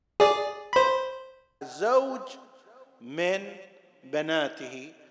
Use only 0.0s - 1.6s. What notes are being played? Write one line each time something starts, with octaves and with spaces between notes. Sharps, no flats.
G#4 D5
C5 B5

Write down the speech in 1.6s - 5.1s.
زوج من بناته.